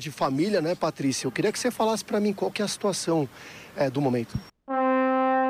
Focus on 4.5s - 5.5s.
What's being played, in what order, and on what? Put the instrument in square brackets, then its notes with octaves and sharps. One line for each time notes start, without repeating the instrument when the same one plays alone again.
[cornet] C4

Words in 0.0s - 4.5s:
de família, né, Patrícia? Eu queria que você falasse para mim qual que é a situação é, do momento.